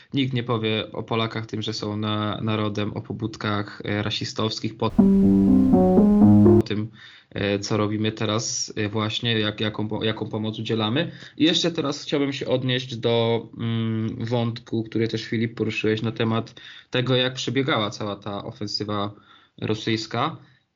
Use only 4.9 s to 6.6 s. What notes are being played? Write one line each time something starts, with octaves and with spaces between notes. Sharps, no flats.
G3
G2
C4
F#3
G#3
G#2
F4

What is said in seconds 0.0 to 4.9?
nikt nie powie o Polakach tym, że są na, narodem o pobudkach e, rasistowskich po